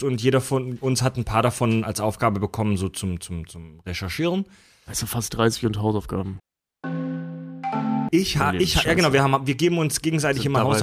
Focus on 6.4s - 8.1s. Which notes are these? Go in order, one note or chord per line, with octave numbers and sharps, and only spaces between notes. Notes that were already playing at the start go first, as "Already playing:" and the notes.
E3 C4
G5
D3 A3 C4 A5